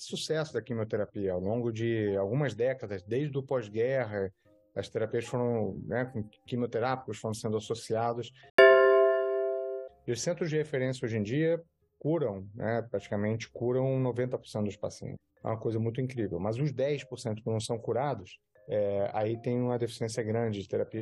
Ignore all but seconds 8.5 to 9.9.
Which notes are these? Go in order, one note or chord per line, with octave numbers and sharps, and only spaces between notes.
G4 C5 E5 A6